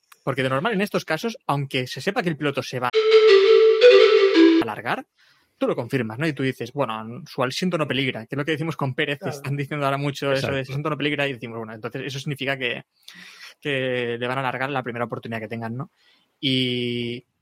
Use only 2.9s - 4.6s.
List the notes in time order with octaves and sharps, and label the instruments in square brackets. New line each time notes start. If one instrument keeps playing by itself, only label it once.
[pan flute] A4
A4
G4
A4
B4
G4
A4
G4
E4